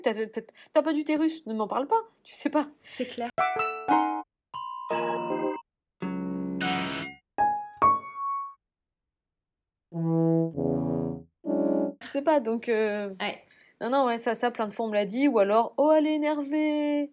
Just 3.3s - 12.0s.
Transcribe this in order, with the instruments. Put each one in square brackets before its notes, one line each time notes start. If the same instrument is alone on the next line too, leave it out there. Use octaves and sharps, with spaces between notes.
[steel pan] E5 F#5 D6
A4 E6
[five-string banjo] C#4 D#4 A#5 [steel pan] F#5 C6
[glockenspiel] B5 C6
[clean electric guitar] D#2 F3 D#5 [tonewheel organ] A#4 G#5 [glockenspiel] A#5 E7 F#7
[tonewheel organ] D#4 G4 C5
[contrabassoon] C#2 [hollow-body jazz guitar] F#3
[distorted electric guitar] E3 D#4 [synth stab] F#5
[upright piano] G#5
C#6
[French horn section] E3
E2 C#3
F#3 G#3 C#4 D4 E4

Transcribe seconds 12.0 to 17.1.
Je sais pas. Donc. Euh... Non, non, ouais, ça, ça, plein de fois on me l'a dit. Ou alors, oh, elle est énervée.